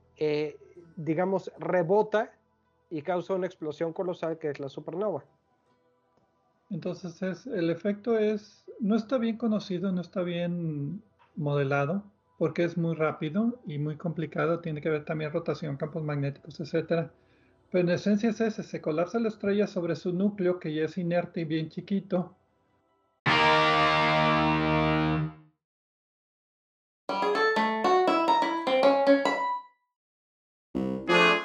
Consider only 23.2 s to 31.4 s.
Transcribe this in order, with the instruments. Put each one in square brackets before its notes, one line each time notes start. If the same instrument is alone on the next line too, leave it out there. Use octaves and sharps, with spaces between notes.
[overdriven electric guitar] D#2 A#3
[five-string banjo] G3
G#4
A4
A3
F#4
E4
A#5
E4
C4
C#4
C#4
B5
[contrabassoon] C2
[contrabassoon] F3 [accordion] A3 C4 D4 [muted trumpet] G#4